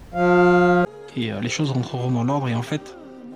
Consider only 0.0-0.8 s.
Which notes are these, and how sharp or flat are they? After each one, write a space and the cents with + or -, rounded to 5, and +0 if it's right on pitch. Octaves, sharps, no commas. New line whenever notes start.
F3 +35 F5 +0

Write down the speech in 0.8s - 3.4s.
et les choses rentreront dans l'ordre. Et en fait,